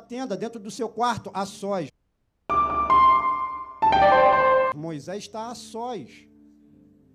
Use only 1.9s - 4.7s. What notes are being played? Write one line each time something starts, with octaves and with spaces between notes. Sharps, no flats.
D6
D6
C6
A5
G5
D5
C5
C5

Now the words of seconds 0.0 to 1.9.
tenda, dentro do seu quarto, a sós.